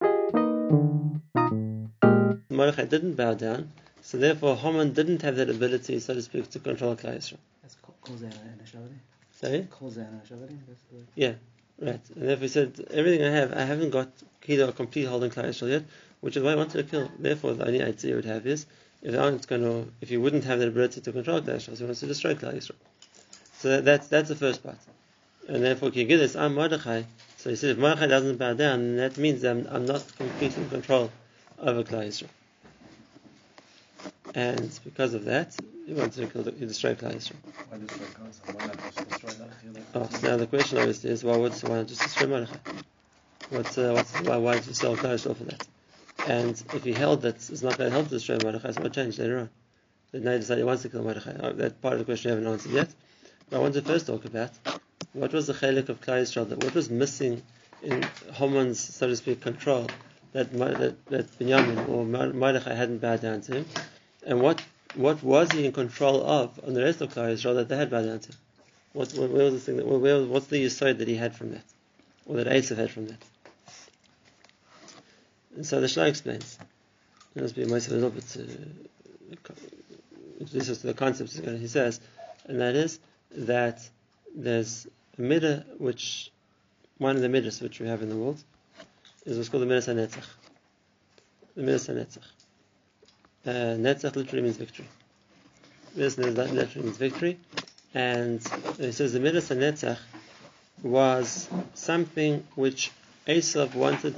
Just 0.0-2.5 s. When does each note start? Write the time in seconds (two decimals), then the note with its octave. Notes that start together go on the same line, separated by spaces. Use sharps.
0.01 F4 G4 G#4 D#5
0.34 A#3 D#4 B4 D#5
0.70 D3 D#3
1.35 B2 D#4 F4 A#5 D#6
1.51 A2
2.02 A#2 G#3 G4 D#5 F6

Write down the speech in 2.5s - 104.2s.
Mordechai didn't bow down, so therefore Haman didn't have that ability, so to speak, to control Klal Yisrael. Sorry? Yeah, right. And therefore he said, everything I have, I haven't got Kilo a complete hold on Yisrael yet, which is why I wanted to kill. Therefore, the only idea you would have is, if aren't going to, if you wouldn't have that ability to control Klal Yisrael, so he wants to destroy Klal Yisrael. So that, that's that's the first part. And therefore, this, I'm Mordechai. So he said, if Mordechai doesn't bow down, that means I'm, I'm not completely in control over Klal Yisrael. And because of that, he wants to destroy Klal Yisrael. Why destroy Klal Why not just destroy that? Oh, so now the question obviously is, why would not just destroy Mordechai? What's, uh, what's, why, why did you sell Klal Yisrael for that? And if he held that it's not going to help to destroy Mordechai, so what changed later on? Then he decided he wants to kill Mordechai. Oh, that part of the question I haven't answered yet. But I want to first talk about what was the chalik of Klal Yisrael, what was missing in Haman's, so to speak, control that, that, that Binyamin or Mordechai hadn't bowed down to him, and what what was he in control of on the rest of Klal Yisrael that they had bowed down to? What, what, where was the thing that, where, what's the yisod that he had from that, or that Esav had from that? And so the Shlah explains. It must be most a little bit to introduce us to the concepts he says, and that is that there's midah which one of the middas which we have in the world is what's called the midas netzach. The midas netzach. Uh, netzach literally means victory. Midas literally means victory, and he says the midas netzach was something which Esav wanted